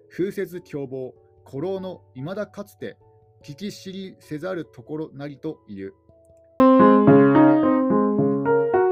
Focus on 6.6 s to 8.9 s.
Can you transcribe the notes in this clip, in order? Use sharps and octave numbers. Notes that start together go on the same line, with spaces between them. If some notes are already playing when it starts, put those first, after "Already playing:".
Already playing: C4
G#3
C#3
D#4
C4
G#3
C#3
A#4
F#4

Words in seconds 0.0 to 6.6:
風雪凶暴、古老の未だかつて聞き知りせざるところなりという。